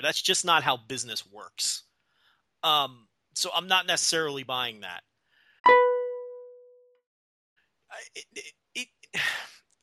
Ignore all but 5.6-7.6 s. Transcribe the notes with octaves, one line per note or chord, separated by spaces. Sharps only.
B4 B5